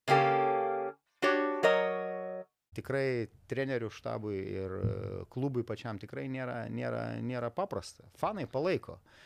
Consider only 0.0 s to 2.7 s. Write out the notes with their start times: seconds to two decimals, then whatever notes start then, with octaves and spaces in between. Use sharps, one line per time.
0.08 C#3 A#3 C#4 G4 A4
1.22 D4 F#4 G4 C#5
1.63 F#3 A#4 C#5 D#5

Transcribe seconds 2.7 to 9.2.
Tikrai trenerių štabui ir e, klubui pačiam tikrai nėra, nėra, nėra paprasta. Fanai palaiko.